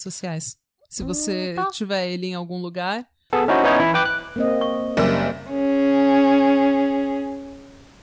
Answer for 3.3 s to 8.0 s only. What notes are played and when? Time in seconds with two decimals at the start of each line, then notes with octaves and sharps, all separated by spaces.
3.33 B3 G#4 A4
3.48 C#4 D#4 E4 F#4 C5
3.64 B3 C#4 D#4 E4 C#5
3.80 E3 E4 B5
3.94 B4 G5 D6 F#6
4.05 F#6
4.36 A#3 C4 D#5
4.61 C#6
4.97 F#1 G3 A#3 A#4 D5 E5
5.50 C#4 G#4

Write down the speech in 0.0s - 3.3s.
sociais. Se você hum, tá. tiver ele em algum lugar.